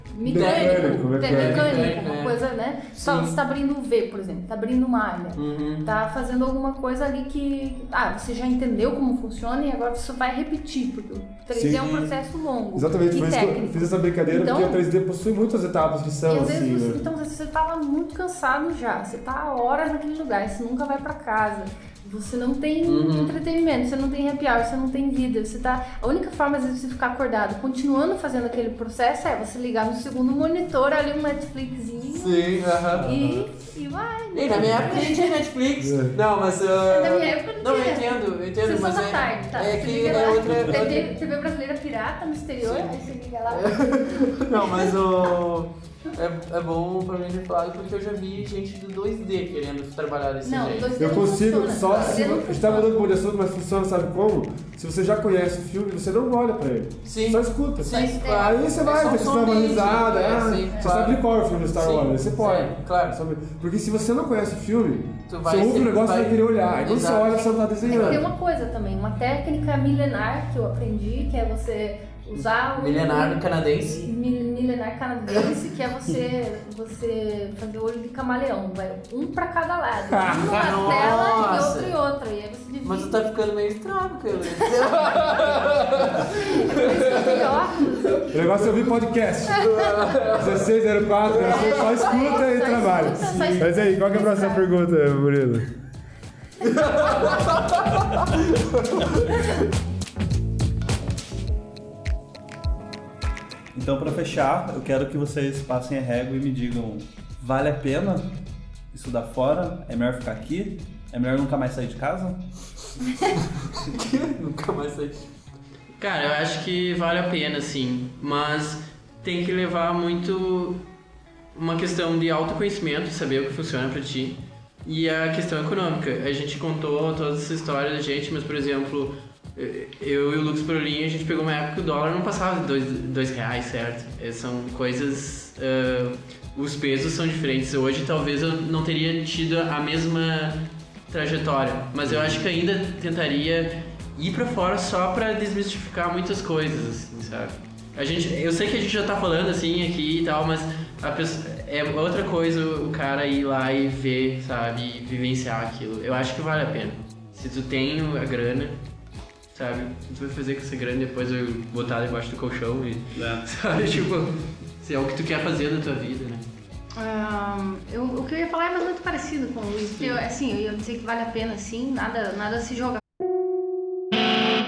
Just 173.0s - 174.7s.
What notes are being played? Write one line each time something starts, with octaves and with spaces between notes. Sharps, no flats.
F4 F#4
A3 B3